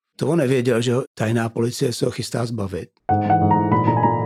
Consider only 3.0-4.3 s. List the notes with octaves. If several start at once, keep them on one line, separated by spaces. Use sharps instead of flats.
G#2 F#5
E3 F#5
G#2
A#5
E3
A#2 B5
A#2 A#5
G#5
A#2 A#5